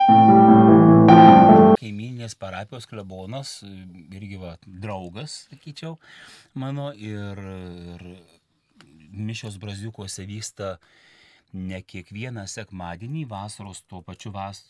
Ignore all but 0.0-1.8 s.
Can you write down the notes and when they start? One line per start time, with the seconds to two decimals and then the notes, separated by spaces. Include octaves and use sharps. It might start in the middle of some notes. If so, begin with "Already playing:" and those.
Already playing: G5
0.08 A2
0.28 G3
0.48 A2
0.68 E3
0.88 A2
1.08 F3 G5
1.28 G2
1.49 A3